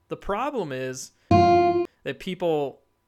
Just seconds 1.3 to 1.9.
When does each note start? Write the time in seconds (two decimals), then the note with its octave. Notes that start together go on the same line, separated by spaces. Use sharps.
1.31 F4